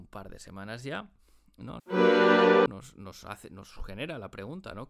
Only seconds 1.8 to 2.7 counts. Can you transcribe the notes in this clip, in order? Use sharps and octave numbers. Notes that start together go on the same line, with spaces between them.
F#3 A#3 D4 G4 B4